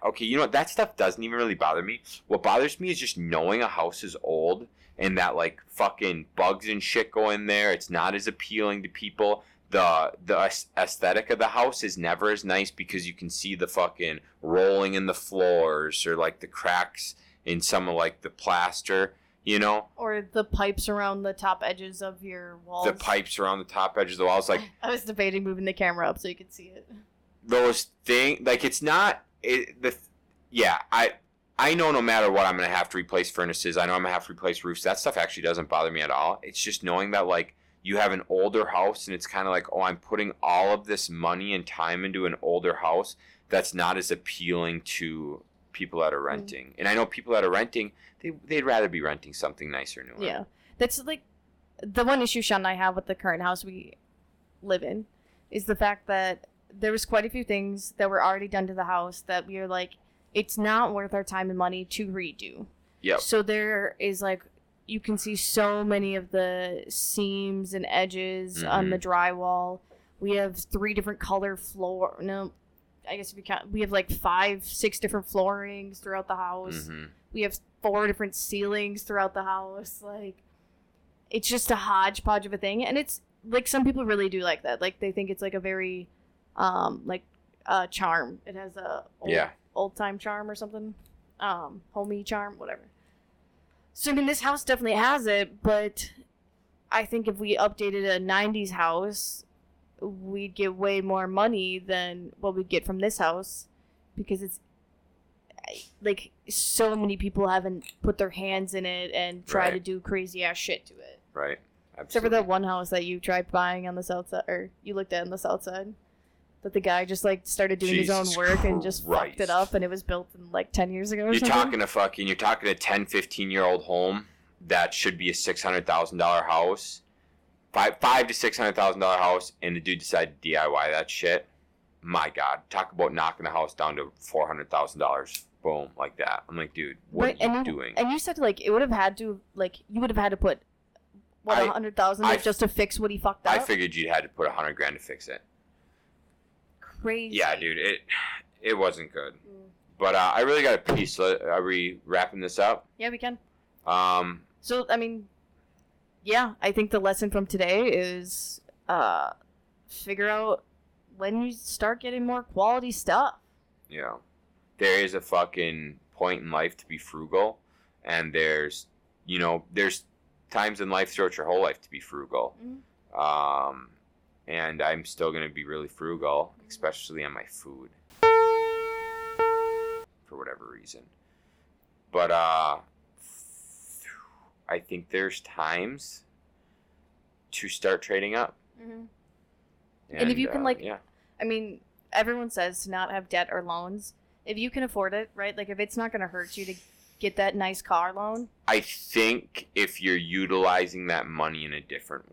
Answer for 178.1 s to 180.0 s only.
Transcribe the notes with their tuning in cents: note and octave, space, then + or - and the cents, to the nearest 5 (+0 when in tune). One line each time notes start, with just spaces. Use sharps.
A4 +35
A4 +40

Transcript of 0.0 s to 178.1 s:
Okay, you know what? That stuff doesn't even really bother me. What bothers me is just knowing a house is old and that like fucking bugs and shit go in there. It's not as appealing to people. The the aesthetic of the house is never as nice because you can see the fucking rolling in the floors or like the cracks in some of like the plaster. You know, Or the pipes around the top edges of your walls. the pipes around the top edges of the walls. Like I was debating moving the camera up so you could see it. Those thing like it's not it, the yeah i i know no matter what i'm gonna have to replace furnaces. I know i'm gonna have to replace roofs. That stuff actually doesn't bother me at all. It's just knowing that like you have an older house and it's kind of like oh i'm putting all of this money and time into an older house that's not as appealing to people that are mm-hmm. renting. And i know people that are renting they, they'd rather be renting something nicer newer. Yeah. That's like the one issue Shaun and I have with the current house we live in is the fact that there was quite a few things that were already done to the house that we are like, it's not worth our time and money to redo. Yep. So there is like you can see so many of the seams and edges on Mhm. the drywall. We have three different color floor. No, I guess if you count, we have like five, six different floorings throughout the house hmm we have four different ceilings throughout the house like it's just a hodgepodge of a thing and it's like some people really do like that like they think it's like a very um like uh charm. It has a old, Yeah. old time charm or something. Um homey charm whatever. So i mean this house definitely has it but i think if we updated a 90s house we'd get way more money than what we'd get from this house because it's like so many people haven't put their hands in it and try to do crazy ass shit to it. right. Except for that one house that you tried buying on the south side, or you looked at on the south side, that the guy just like started doing his own work and just fucked it up, and it was built in like ten years ago. Or You're something. talking a fucking. You're talking a 10, 15 year old home that should be a six hundred thousand dollar house, five five to six hundred thousand dollar house, and the dude decided to DIY that shit. My God, talk about knocking the house down to four hundred thousand dollars. Boom, like that. I'm like, dude, what Right, are you doing? And you said like it would have had to like you would have had to put what a hundred thousand just to fix what he fucked up. I figured you had to put a hundred grand to fix it. Crazy. Yeah, dude, it it wasn't good. Mm. But uh, I really got a piece. Are we wrapping this up? Yeah, we can. Um, So I mean, yeah, I think the lesson from today is uh, figure out when you start getting more quality stuff. Yeah, there is a fucking point in life to be frugal, and there's, you know, there's times in life throughout your whole life to be frugal. Mhm. Um, and I'm still gonna be really frugal, especially on my food,